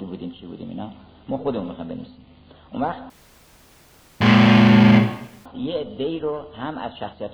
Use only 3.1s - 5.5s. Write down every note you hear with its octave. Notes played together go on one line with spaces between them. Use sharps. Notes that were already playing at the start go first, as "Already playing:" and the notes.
A#2 G#3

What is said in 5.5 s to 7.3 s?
یه عده‌ای رو هم از شخصیت